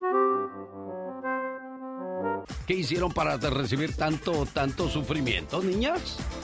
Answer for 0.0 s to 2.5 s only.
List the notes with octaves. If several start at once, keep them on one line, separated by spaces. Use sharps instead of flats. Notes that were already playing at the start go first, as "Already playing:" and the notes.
F#4
C4 G4
G2
G2
G2
F#3
C4
C4 C5
C4
C4
C4
F#3
G2
A#4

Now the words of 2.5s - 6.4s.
qué hicieron para recibir tanto, tanto sufrimiento, niñas?